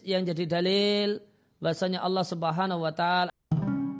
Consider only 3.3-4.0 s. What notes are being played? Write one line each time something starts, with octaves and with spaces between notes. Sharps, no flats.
D#3
C3
G3
C#4